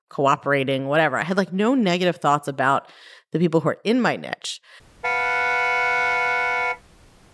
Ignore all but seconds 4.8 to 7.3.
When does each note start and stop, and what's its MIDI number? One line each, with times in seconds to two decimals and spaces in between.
5.04 6.71 71
5.04 6.71 77
5.04 6.71 78
5.04 6.71 81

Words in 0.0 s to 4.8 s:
cooperating, whatever. I had like no negative thoughts about the people who are in my niche.